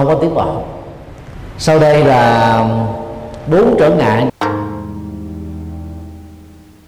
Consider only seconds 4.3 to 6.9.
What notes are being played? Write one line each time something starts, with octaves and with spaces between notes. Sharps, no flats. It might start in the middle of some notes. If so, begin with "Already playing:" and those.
E2 G#2 C3 G3 A3 A#3 A#4